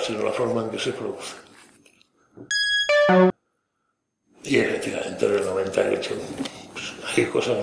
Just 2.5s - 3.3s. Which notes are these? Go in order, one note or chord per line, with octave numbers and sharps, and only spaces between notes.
G#6
D5
F#3